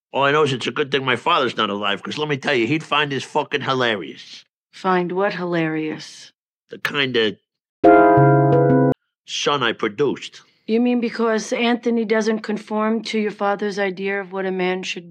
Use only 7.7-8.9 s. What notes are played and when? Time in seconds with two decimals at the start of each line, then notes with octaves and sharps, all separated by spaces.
7.84 D#4 E4 G#4 C5 F5
8.17 C#3
8.52 B4
8.70 C4